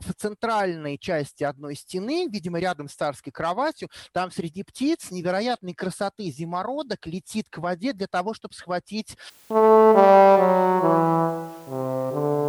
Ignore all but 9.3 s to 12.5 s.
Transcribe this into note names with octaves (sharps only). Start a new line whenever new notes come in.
A3
G3
F#3
E3
C3
D3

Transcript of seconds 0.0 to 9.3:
в центральной части одной стены, видимо, рядом с царской кроватью, там среди птиц невероятной красоты зимородок летит к воде для того, чтобы схватить